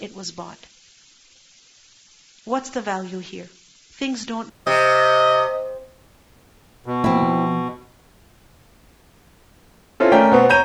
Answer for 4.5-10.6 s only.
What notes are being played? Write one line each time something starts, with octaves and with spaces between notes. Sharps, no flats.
C3 D#5
B2
F3 A#3 C4 E4
F3
C4 C#4 E4 F4 A4
A3 C#4 A#4 D5 G5
B2 B3 C4
C#5 A#5 G6 D#7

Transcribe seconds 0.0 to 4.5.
it was bought. What's the value here? Things don't